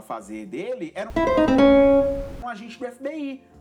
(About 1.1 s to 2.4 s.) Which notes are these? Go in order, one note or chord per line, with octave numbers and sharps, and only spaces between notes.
E4
C5
D#4
C4
C#4